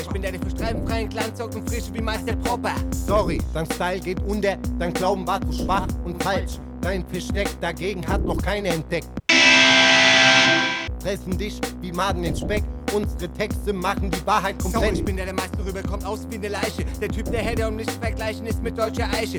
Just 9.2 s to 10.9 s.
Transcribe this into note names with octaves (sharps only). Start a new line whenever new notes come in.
C4 E4